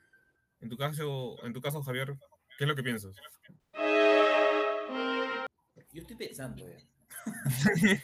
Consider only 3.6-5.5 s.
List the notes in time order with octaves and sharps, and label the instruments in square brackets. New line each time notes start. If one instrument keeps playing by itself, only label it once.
[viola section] D#4 G#4 C#5 D#5 E5
C4 A#4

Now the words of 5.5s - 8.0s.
Yo estoy pensando, eh.